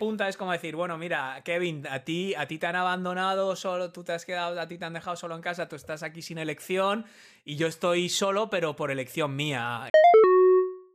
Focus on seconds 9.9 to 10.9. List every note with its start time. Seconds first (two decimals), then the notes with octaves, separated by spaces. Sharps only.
9.94 D#5
10.04 F5
10.14 A4
10.24 F#4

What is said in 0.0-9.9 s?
punta es como decir, bueno, mira, Kevin, a ti, a ti te han abandonado solo, tú te has quedado, a ti te han dejado solo en casa, tú estás aquí sin elección y yo estoy solo, pero por elección mía.